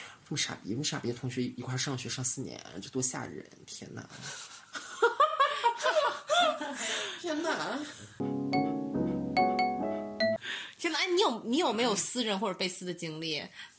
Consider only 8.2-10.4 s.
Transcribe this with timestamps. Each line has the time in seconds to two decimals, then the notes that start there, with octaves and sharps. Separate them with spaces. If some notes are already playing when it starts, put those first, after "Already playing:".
Already playing: C#3 G#3 B3 F#4
8.52 D#3 A3 C#4 F#4 C#5 F#5
8.94 C#2 C#3 F#3 B3 D#4
9.37 G#3 B3 F#4 C#5 F#5
9.59 F#5
9.78 G#3 D#4 G#4 C#5 E5
10.20 A2 E5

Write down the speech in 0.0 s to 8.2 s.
这么傻逼，这么傻逼的同学一块儿上学上四年，这多吓人！天哪！天哪！